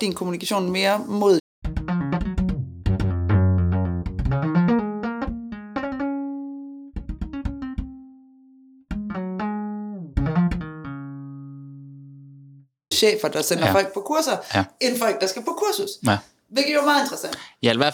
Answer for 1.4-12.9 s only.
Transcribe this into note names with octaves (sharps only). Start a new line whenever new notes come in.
D#3
D#3
F3
C#3
F3
G#3
F#3
F#3
D#3
F2
F#2
F#2
F2
G#2
F#2
F2
F#2
F2
F#2
C#3
C3
C#3
D#3
F3
A#3
G#3
A#3
C4
A#3
G#3
C4
C#4
C4
C#4
C#4
D#4
D#4
C#4
C#4
C4
C4
G#3
F3
F#3
G#3
C3
C#3
D#3
F3
F3
D#3
C#3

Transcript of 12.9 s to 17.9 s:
chefer, der sender ja. Folk på kurser, ja. End folk, der skal på kursus. Ja. Hvilket jo er meget interessant. Jeg vil i hvert